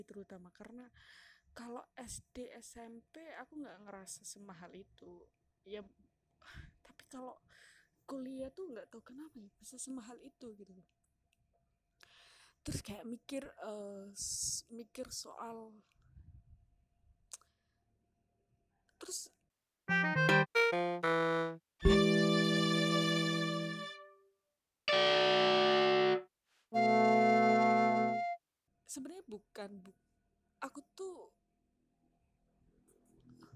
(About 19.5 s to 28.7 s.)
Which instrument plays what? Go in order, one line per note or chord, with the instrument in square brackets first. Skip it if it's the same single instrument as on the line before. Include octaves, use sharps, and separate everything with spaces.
[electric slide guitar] F3 G5 [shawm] G4
[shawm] D#4
[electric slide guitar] D#3 [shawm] C5
[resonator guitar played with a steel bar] G3 C5 [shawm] G5
[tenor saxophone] A#4
F3
E3
[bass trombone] E3 [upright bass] G#3 [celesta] G4 [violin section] D5 A6
[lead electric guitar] F#4 D5
[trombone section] B2 A3 [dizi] F5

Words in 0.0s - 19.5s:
terutama karena kalau SD SMP aku nggak ngerasa semahal itu. Ya tapi kalau kuliah tuh nggak tahu kenapa ya bisa semahal itu gitu terus kayak mikir uh, mikir soal terus